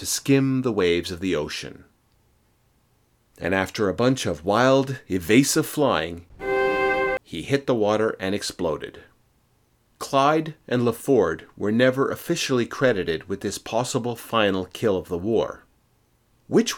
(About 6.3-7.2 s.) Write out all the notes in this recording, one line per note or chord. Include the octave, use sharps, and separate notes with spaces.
G4 C5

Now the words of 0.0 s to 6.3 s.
skim the waves of the ocean. And after a bunch of wild, evasive flying,